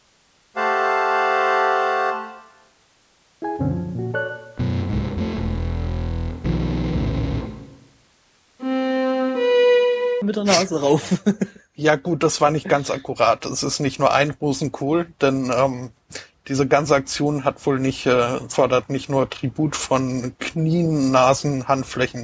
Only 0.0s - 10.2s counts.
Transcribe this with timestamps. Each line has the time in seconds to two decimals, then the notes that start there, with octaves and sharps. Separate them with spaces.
0.56 A3 G4 C5 F5 F#5 A5
3.42 E4 G#4 G#5
3.59 C#2 F#2 B2 D3 C4 C#4
3.71 F3
3.95 A#2 F#4
4.14 A4 C#5 D5 F#6
4.59 F#2 B2
4.89 C2 G#2
5.17 F2 G#3 A3
5.36 E1
6.44 B1 B2 D#3 F3
6.93 A#1 D#2 A2 C#3
8.63 C4
9.38 B4